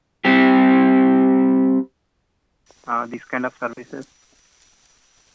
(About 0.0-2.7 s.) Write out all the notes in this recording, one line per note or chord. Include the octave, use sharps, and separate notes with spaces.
G3 C4 G4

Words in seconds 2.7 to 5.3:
uh, these kind of services?